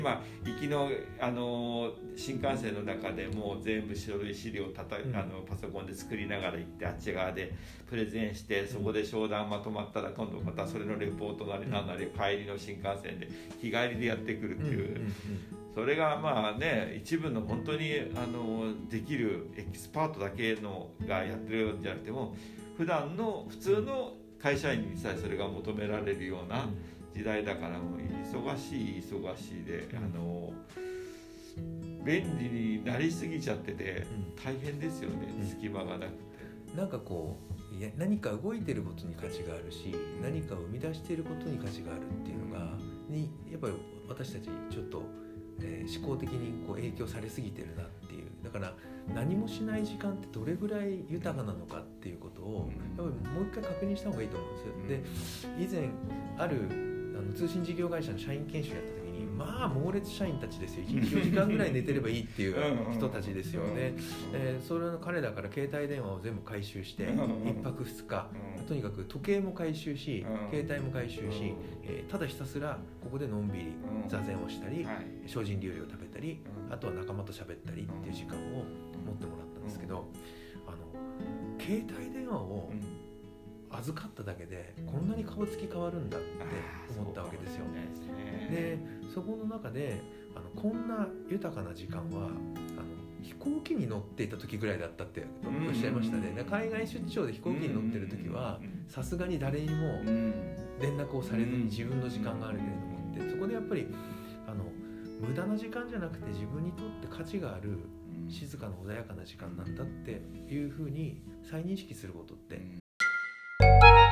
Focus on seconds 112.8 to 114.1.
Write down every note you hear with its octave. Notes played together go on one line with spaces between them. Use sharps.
F6 B6 C7
G1 C#5 F#5
A#4 G#5 E6 F6
A#5